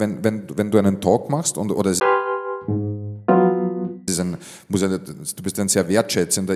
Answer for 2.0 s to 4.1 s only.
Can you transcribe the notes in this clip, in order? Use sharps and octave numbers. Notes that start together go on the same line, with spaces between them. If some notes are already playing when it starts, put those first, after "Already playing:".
G4 B4 G#5 C6 F6
G#2
F3 F#3 B3 F4